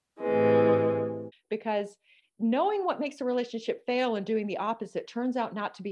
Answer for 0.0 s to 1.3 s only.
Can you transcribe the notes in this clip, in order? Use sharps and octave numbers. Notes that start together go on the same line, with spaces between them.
A2 C3 E3 G#3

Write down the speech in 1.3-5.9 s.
because knowing what makes a relationship fail and doing the opposite turns out not to be